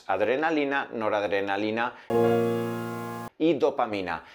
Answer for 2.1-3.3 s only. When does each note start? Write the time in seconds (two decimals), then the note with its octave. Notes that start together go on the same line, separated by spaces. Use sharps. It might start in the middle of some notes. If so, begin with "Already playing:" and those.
Already playing: A#2 F3 A#3 C#5 F5 G#5
2.24 C#5 F5